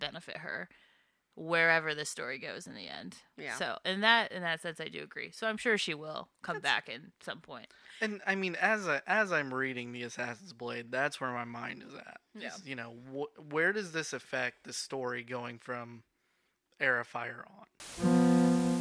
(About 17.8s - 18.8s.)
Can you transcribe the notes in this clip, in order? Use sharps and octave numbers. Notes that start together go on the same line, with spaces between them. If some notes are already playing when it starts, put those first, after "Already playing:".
F3 B3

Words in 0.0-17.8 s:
benefit her wherever the story goes in the end. Yeah. So, in that in that sense I do agree. So, I'm sure she will come back in some point. And I mean, as I, as I'm reading the Assassin's Blade, that's where my mind is at. Yeah. Is, You know, wh- where does this affect the story going from Era Fire on?